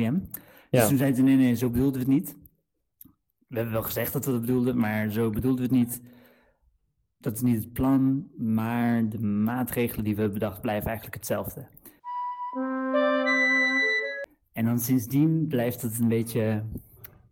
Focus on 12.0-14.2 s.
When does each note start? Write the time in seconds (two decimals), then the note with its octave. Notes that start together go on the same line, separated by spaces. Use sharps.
12.05 B5
12.54 C4
12.94 D5
13.26 B6
13.81 A4
14.02 C#5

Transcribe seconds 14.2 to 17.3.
En dan sindsdien blijft het een beetje, een